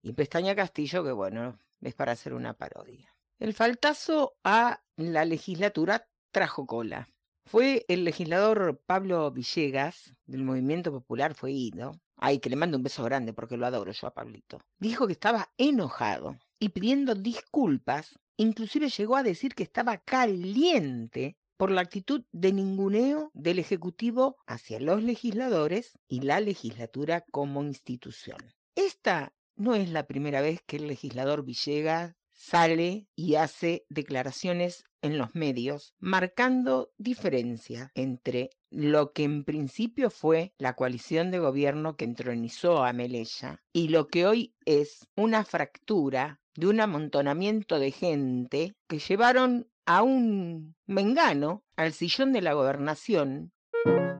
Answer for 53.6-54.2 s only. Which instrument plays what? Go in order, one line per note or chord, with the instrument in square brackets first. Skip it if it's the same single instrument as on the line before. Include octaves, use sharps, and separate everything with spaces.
[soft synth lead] A#4
[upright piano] C#3 F3 C#4 [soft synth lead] A#4
[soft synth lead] C#5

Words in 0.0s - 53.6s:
Y Pestaña Castillo, que bueno, es para hacer una parodia. El faltazo a la legislatura trajo cola. Fue el legislador Pablo Villegas, del Movimiento Popular, fue ido. Ay, que le mando un beso grande porque lo adoro yo a Pablito. Dijo que estaba enojado y pidiendo disculpas, inclusive llegó a decir que estaba caliente por la actitud de ninguneo del Ejecutivo hacia los legisladores y la legislatura como institución. Esta no es la primera vez que el legislador Villegas sale y hace declaraciones en los medios marcando diferencia entre lo que en principio fue la coalición de gobierno que entronizó a Melella y lo que hoy es una fractura de un amontonamiento de gente que llevaron a un mengano al sillón de la gobernación